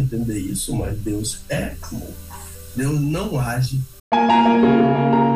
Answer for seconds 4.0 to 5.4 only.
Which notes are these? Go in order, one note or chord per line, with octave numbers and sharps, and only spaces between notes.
A#3 G#5
A#3 A#5
A#3
C#3
C#3
A#3
C#3 A#5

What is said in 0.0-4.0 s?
entender isso, mas Deus é amor. Deus não age